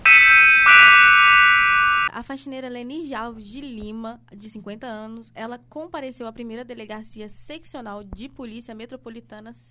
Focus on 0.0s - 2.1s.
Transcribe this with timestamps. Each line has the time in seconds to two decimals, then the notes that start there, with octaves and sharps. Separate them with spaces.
0.05 E6 G6 B6 C#7 D#7 E7
0.66 D6 F#6 B6 D7 F7